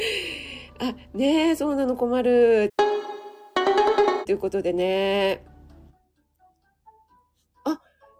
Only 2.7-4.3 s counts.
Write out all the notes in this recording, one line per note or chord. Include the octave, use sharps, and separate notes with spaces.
G#4
F#4
G4
G#4
A4
G#4
F#4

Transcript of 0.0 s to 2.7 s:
あ、ねえそうなの困る。